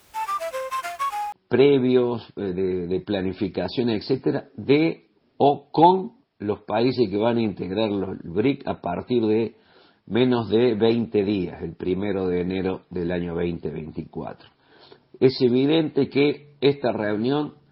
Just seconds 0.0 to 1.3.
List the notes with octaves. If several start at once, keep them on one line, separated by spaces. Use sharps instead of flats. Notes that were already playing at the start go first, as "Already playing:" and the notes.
A5
D6
E5
C5
C6
F5
C#6
G#5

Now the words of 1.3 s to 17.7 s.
previos, eh, de, de planificación, etcétera, de o con los países que van a integrar los BRIC a partir de menos de 20 días, el primero de enero del año 2024. Es evidente que esta reunión